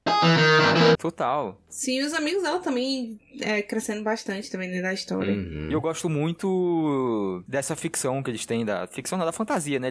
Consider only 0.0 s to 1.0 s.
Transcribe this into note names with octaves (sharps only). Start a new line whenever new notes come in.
G#4
E3
D#3
G2 D#3
E3 A#3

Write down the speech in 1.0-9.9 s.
Total. Sim, os amigos dela também é, crescendo bastante também dentro da história. Uhum. Eu gosto muito dessa ficção que eles têm, da ficção da fantasia, né?